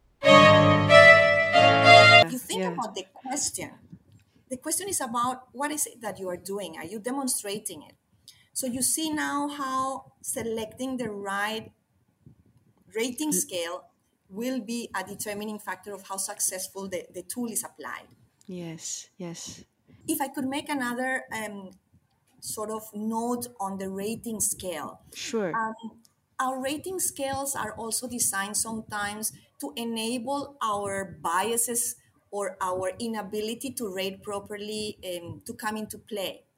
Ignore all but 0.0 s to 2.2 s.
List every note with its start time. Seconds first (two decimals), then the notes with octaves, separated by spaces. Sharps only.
0.24 G#1 G2 D3 C#5 D#5
0.89 D5 E5
1.53 A2 E3 A3 C#4 D#5 F5
1.85 D#5 F5